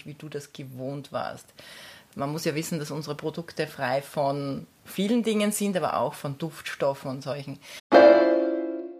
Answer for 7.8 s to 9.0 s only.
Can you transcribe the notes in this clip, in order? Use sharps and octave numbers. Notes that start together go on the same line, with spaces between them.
C#4 E4 F4 C5 D5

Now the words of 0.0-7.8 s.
wie du das gewohnt warst man muss ja wissen, dass unsere Produkte frei von vielen Dingen sind, aber auch von Duftstoffen und solchen.